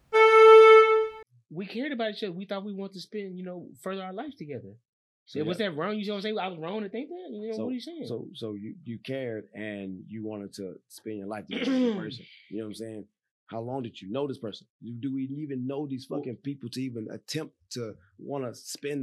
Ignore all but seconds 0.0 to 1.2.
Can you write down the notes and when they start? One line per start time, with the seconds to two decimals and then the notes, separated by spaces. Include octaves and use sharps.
0.14 A4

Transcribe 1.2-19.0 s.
We cared about each other. We thought we wanted to spend, you know, further our life together. So was that wrong? You know what I'm saying? I was wrong to think that. You know So- what are you saying? So so you you cared and you wanted to spend your life with this person. You know what I'm saying? How long did you know this person? Do do we even know these fucking people to even attempt to want to spend